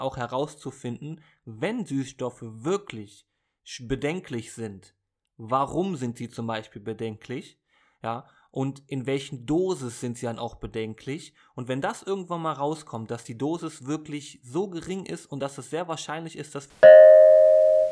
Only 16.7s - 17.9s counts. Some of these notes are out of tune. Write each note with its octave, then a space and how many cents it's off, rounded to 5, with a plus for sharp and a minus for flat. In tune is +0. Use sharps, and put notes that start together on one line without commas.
C5 +25 D#5 +0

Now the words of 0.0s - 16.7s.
auch herauszufinden, wenn Süßstoffe wirklich bedenklich sind, warum sind sie zum Beispiel bedenklich, ja, und in welchen Dosis sind sie dann auch bedenklich. Und wenn das irgendwann mal rauskommt, dass die Dosis wirklich so gering ist und dass es sehr wahrscheinlich ist, dass